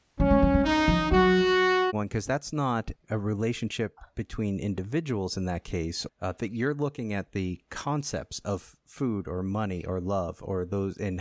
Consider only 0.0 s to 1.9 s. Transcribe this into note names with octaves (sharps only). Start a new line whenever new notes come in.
F#3 C#4
G#3
F#3
G#3
D#4
F3
F#3 F#4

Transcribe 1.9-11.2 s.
one because that's not a relationship between individuals in that case. Uh, that you're looking at the concepts of food or money or love or those and